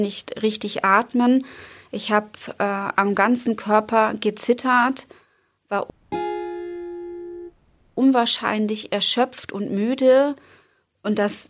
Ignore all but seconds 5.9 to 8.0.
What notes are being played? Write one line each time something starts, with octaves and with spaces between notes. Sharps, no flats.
F4 G#4